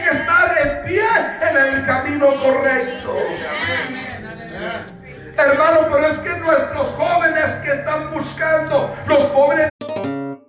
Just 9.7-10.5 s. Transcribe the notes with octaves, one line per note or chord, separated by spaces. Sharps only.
D4
D#4
G3
C#3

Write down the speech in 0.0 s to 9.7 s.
que estar en pie en el camino correcto. Hermano, pero es que nuestros jóvenes que están buscando, los jóvenes